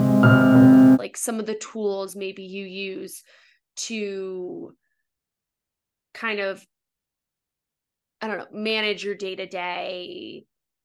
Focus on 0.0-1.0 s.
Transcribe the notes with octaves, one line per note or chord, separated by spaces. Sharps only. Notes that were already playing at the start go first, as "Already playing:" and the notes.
Already playing: C3 G#3
C3 F6
C3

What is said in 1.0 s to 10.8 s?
Like some of the tools maybe you use to kind of i don't know manage your day to day